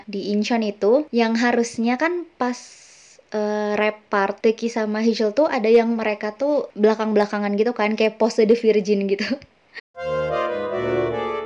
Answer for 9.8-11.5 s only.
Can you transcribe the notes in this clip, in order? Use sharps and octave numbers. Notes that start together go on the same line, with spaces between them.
D#2 C5 F5
F4 C5 D5 D#5 F5
G#2 B4
D2 A#2 F#4 D5 E5
G#4 A4 D5